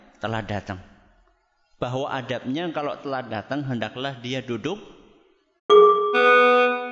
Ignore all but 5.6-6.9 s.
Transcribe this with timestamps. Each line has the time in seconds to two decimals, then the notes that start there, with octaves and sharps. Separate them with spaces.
5.70 G#4 D6
6.14 B3